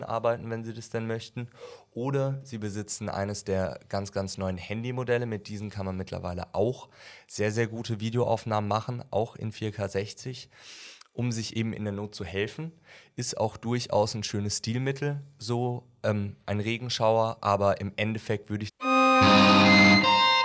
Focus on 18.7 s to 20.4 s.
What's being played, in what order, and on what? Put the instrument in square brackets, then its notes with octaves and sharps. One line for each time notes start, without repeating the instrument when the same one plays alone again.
[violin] C4 D#6
[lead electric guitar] G2 D#4
[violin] C7
[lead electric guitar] C5 [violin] A#5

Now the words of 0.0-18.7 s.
arbeiten, wenn Sie das denn möchten, oder Sie besitzen eines der ganz, ganz neuen Handymodelle. Mit diesen kann man mittlerweile auch sehr, sehr gute Videoaufnahmen machen, auch in 4K 60 um sich eben in der Not zu helfen, ist auch durchaus ein schönes Stilmittel, so ähm, ein Regenschauer, aber im Endeffekt würde ich